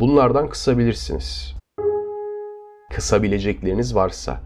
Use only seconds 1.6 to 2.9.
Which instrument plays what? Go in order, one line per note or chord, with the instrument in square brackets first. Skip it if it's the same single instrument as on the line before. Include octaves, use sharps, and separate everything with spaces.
[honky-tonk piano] G#4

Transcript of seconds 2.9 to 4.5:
Kısabilecekleriniz varsa.